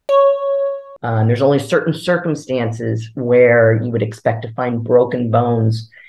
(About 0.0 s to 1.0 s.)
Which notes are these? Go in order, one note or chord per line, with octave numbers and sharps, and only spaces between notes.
C#5